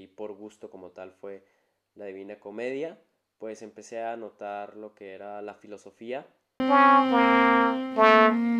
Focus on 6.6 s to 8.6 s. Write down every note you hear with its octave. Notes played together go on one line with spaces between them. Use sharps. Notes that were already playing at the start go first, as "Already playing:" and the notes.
Already playing: C4
C#4
A#3
A3 A#3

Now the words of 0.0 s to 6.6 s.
por gusto como tal fue La Divina Comedia, pues empecé a notar lo que era la filosofía